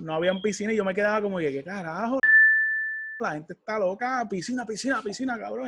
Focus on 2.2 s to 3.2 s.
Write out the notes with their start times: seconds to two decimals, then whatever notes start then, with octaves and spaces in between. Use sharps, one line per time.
2.23 A6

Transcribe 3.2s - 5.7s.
La gente está loca. Piscina, piscina, piscina, cabrón.